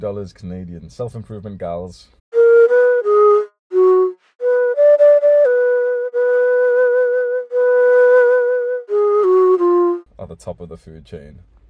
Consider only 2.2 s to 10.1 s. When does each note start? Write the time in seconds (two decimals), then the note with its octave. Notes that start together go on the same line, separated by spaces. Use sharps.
2.34 A#4
2.69 B4
3.04 G#4
3.72 F#4
4.41 B4
4.76 D5
4.99 D5
5.22 D5
5.45 B4
6.13 B4
7.52 B4
8.89 G#4
9.24 F#4
9.59 F4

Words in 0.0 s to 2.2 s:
dollars Canadian. Self improvement gals